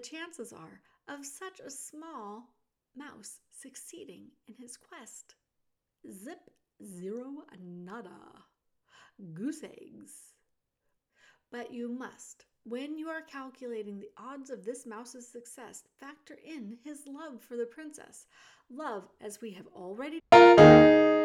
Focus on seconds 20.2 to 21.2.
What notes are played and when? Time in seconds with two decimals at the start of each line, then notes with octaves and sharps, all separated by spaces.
20.32 F4 A#4
20.57 D#2 D#3 D#4 G#4